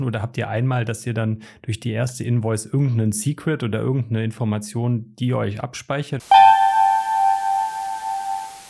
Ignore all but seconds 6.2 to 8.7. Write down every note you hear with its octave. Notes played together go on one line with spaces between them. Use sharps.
G5 A5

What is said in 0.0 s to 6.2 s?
Oder habt ihr einmal, dass ihr dann durch die erste Invoice irgendeinen Secret oder irgendeine Information, die ihr euch abspeichert?